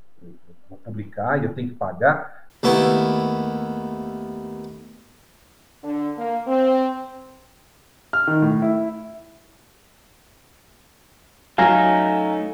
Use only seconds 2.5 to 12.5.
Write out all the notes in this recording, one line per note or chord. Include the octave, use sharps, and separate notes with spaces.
D#2 A3 B3 E4
D3
A#3
C4
F6
D#3
A2
E4
F#3 A3 C#4 D#4 F5 G#5 A#5